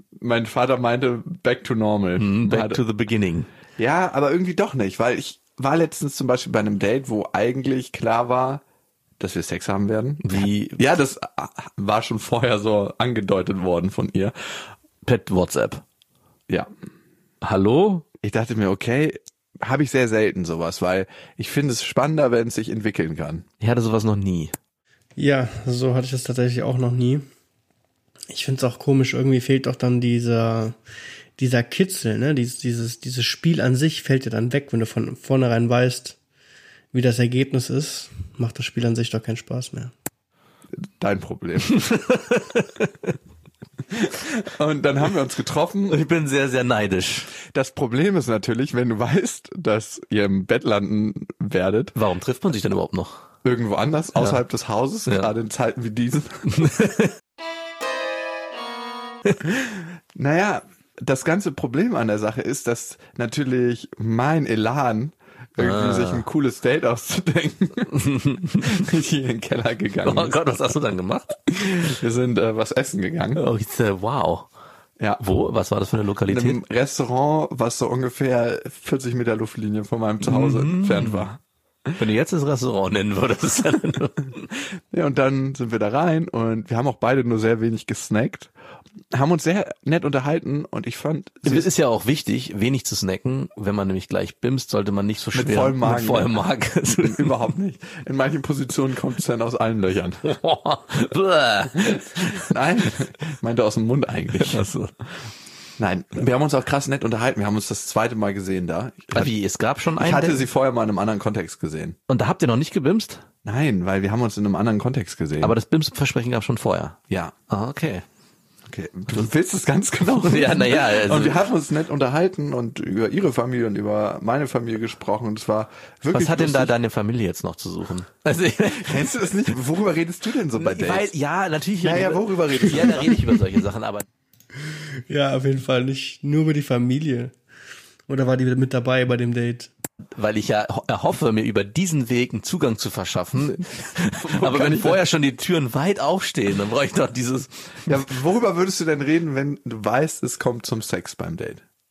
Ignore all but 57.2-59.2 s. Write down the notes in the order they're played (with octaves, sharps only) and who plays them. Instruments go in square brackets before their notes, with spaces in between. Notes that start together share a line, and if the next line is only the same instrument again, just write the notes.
[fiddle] E4 D6
[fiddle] E4 [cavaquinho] C5 D#5 [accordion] D5 G#5
[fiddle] A#3 C#6 [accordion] B3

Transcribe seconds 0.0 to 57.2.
mein Vater meinte back to normal. Mm, back to the beginning. Ja, aber irgendwie doch nicht, weil ich war letztens zum Beispiel bei einem Date, wo eigentlich klar war, dass wir Sex haben werden. Wie? Ja, das war schon vorher so angedeutet worden von ihr. Per WhatsApp. Ja. Hallo? Ich dachte mir, okay, habe ich sehr selten sowas, weil ich finde es spannender, wenn es sich entwickeln kann. Ich hatte sowas noch nie. Ja, so hatte ich es tatsächlich auch noch nie ich finde es auch komisch, irgendwie fehlt doch dann dieser, dieser Kitzel, ne? Dieses, dieses, dieses Spiel an sich fällt dir dann weg, wenn du von vornherein weißt, wie das Ergebnis ist, macht das Spiel an sich doch keinen Spaß mehr. Dein Problem. Und dann haben wir uns getroffen. Ich bin sehr, sehr neidisch. Das Problem ist natürlich, wenn du weißt, dass ihr im Bett landen werdet. Warum trifft man sich denn überhaupt noch? Irgendwo anders, außerhalb ja. des Hauses, ja. gerade in Zeiten wie diesen.